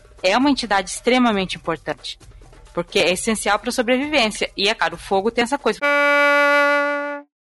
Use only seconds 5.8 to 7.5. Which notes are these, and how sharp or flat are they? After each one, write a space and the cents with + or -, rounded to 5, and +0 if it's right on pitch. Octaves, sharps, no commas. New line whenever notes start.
D4 -35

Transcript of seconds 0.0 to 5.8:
é uma entidade extremamente importante. Porque é essencial para sobrevivência. E é claro, o fogo tem essa coisa.